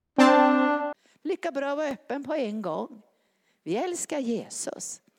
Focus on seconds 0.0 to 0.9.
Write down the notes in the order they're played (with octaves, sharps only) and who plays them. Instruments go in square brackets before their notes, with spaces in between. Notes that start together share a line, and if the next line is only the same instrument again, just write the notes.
[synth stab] C4 A5 [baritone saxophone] D4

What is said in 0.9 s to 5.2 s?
Lika bra att vara öppen på en gång. Vi älskar Jesus.